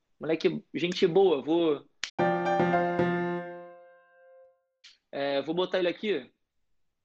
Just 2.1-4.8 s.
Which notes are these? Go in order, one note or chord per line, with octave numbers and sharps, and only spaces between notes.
F3 D5 G5
D5 G5
F3
C5 F5
F3